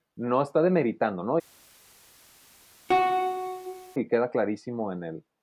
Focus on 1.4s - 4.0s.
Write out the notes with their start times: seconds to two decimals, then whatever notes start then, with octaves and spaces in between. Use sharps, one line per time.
2.90 F#4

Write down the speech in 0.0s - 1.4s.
No está demeritando, ¿no?